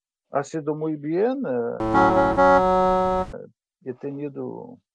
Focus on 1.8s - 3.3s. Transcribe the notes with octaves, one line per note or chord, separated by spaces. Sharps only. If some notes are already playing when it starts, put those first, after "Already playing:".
Already playing: A2
F#3 C#4
C#4
F#3 C#4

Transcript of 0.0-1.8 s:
ha sido muito bem,